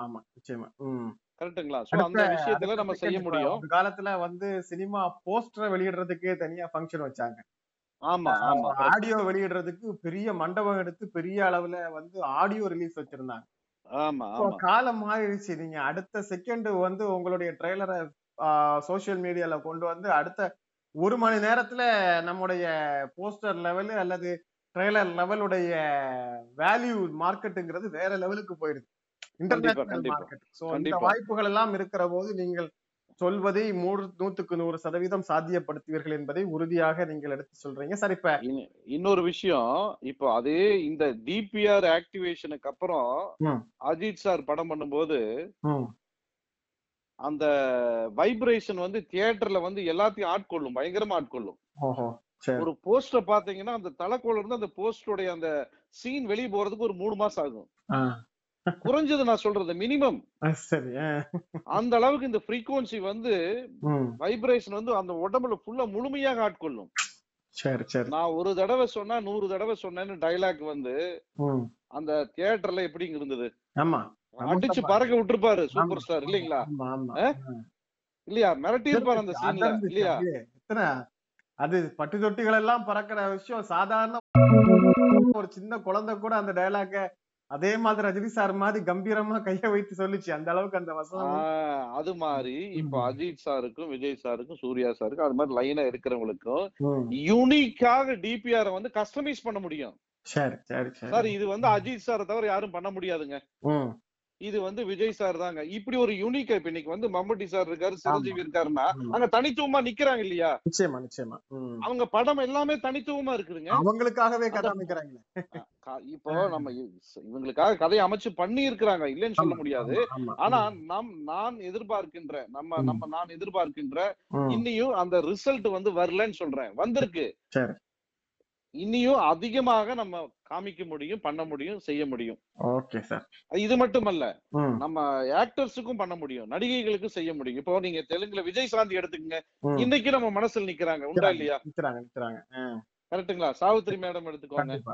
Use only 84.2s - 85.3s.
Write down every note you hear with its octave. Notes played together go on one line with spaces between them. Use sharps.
B2 C#5 E5
A3
F#3
B3
B3
G#3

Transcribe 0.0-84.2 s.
ஆமா நிச்சயமா. கரெக்ட்டுங்களா? சோ அந்த விஷயத்துல நம்ம செய்ய முடியும். காலத்துல வந்து சினிமா போஸ்டரை வெளியிடுறதுக்கே தனியா ஃபங்க்ஷன் வச்சாங்க. ஆமா ஆமா ஆடியோ வெளியிடுறதுக்கு பெரிய மண்டபம் எடுத்து பெரிய அளவுல வந்து ஆடியோ ரிலீஸ் வச்சிருந்தாங்க. காலம் மாறிடுச்சு நீங்க அடுத்த செகண்ட் வந்து உங்களுடைய ட்ரெய்லரை சோசியல் மீடியால கொண்டு வந்து அடுத்த ஒரு மணி நேரத்துல நம்முடைய போஸ்டர் லெவல் அல்லது ட்ரெய்லர் லெவலுடைய வேல்யூ மார்க்கெட்டுங்கிறது வேற லெவலுக்கு போயிடுது இன்டர்நேஷனல் கண்டிப்பா. மார்க்கெட் சோ இந்த. வாய்ப்புகள் எல்லாம் இருக்கிற போது நீங்கள் சொல்வதை மூணு நூத்துக்கு நூறு சதவீதம் சாத்தியப்படுத்துவீர்கள் என்பதை உறுதியாக நீங்கள் எடுத்து சொல்றீங்க. சார் இப்ப இன்னு- இன்னொரு விஷயம். இப்போ அதே இந்த டிபிஆர் ஆக்டிவேஷனுக்கு அப்புறம் அஜித் சார் படம் பண்ணும்போது அந்த வைப்ரேஷன் வந்து தியேட்டர்ல வந்து எல்லாத்தையும் ஆட்கொள்ளும் பயங்கரமா ஆட்கொள்ளும் ஒரு போஸ்டர் பாத்தீங்கன்னா அந்த தலைக்கோல இருந்து அந்த போஸ்டருடைய அந்த சீன் வெளியே போறதுக்கு ஒரு மூணு மாசம் ஆகும். குறைஞ்சது நான் சொல்றது மினிமம் அந்த அளவுக்கு இந்த ஃப்ரீக்வன்சி வந்து வைப்ரேஷன் வந்து அந்த உடம்புல ஃபுல்லா முழுமையாக ஆட்கொள்ளும் சரி சரி. நான் ஒரு தடவை சொன்னா நூறு தடவை சொன்னேன்னு டைலாக் வந்து அந்த தியேட்டர்ல எப்படிங்க இருந்தது? ஆமா. அடிச்சு பறக்க விட்டுருப்பாரு சூப்பர் ஸ்டார் இல்லைங்களா? இல்லையா? மிரட்டி இருப்பாரு அந்த சீன்ல இல்லையா? அது பட்டு தொட்டிகள் எல்லாம் பறக்கிற விஷயம் சாதாரண